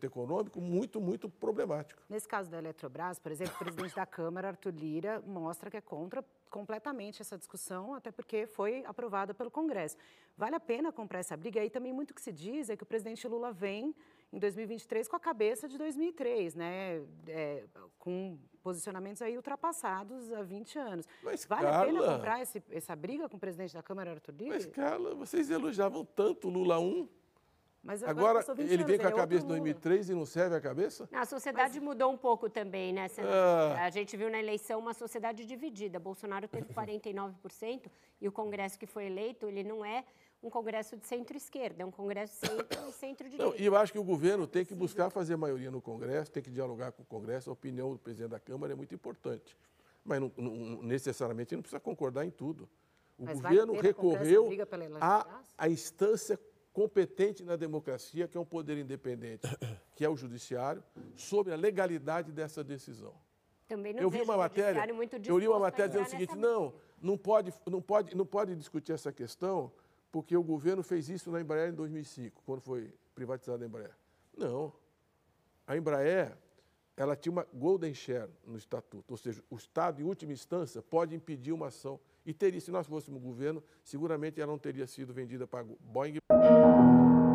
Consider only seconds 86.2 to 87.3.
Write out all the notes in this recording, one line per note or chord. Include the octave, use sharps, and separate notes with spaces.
E2 D#5
A#3
E2
B2